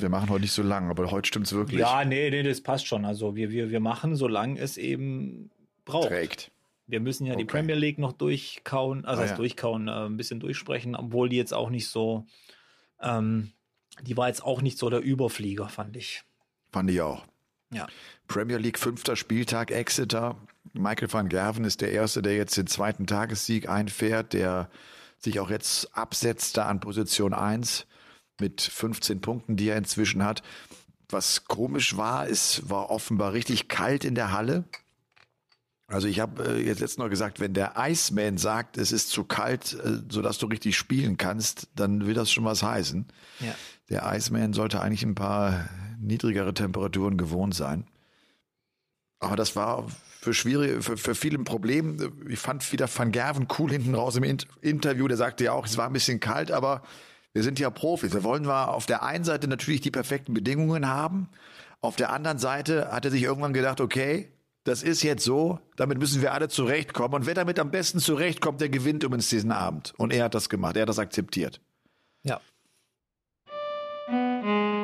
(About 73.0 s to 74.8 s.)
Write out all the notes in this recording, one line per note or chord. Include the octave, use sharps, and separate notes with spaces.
D5
B3
G#3